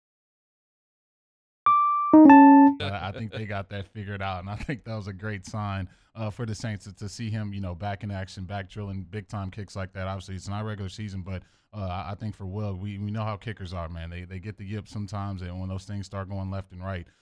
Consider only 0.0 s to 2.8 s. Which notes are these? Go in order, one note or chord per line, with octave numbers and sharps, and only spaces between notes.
D6
D#4
C#4 A5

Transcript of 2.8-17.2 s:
I, I, think they got that figured out, and I think that was a great sign uh, for the Saints to, to, see him, you know, back in action, back drilling big time kicks like that. Obviously, it's not regular season, but uh, I think for Will, we, we know how kickers are, man. They they get the yip sometimes, and when those things start going left and right,